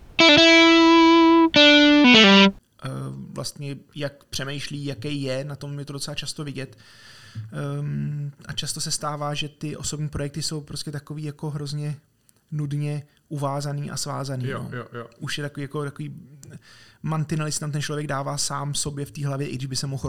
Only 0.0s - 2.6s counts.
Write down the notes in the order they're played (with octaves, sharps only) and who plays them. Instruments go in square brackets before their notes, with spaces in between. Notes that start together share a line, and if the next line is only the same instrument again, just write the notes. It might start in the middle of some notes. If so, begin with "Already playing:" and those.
[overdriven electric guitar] E4
D4
E4
D4
B3
A3
G3